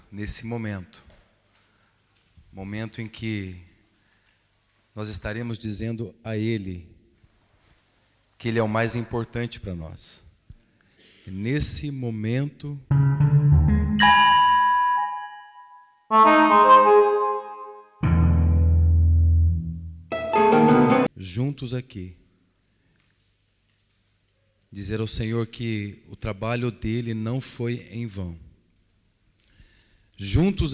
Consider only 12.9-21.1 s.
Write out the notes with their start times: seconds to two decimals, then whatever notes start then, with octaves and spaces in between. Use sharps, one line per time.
12.91 C#3
13.20 D3
13.52 D#2
13.68 G#3
13.99 G#5 B5 G#6 A#6 F#7
16.12 A3
16.25 D#4
16.50 G#3
16.64 C5
16.85 G#4
18.03 E2 B2 D3
20.12 E5
20.33 A3 G#4 A5
20.52 D#3 A#3 A#4 G5 A5
20.68 B2 D3 B3
20.89 A3 B3 C4 B4 C#5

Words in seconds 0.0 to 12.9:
nesse momento. Momento em que nós estaremos dizendo a Ele que Ele é o mais importante para nós. E nesse momento,